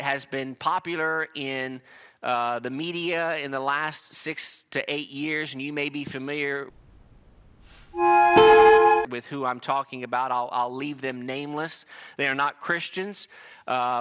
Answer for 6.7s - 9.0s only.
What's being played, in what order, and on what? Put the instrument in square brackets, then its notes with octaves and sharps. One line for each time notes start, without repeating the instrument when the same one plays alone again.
[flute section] F4 G#5
[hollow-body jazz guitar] A4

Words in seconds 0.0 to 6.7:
has been popular in uh, the media in the last six to eight years, and you may be familiar